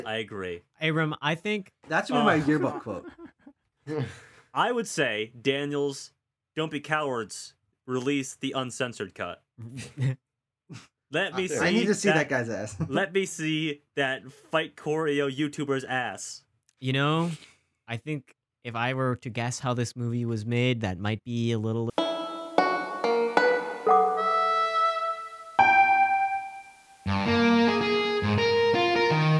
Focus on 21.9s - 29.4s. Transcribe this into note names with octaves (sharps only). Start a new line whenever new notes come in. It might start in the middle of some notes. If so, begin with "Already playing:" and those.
E4
F#4
A#3
B4
A4 F#5 D6
E5
G5
G2
A#3
G#4
G#4
G#2
A#4
F4
A#4
D#3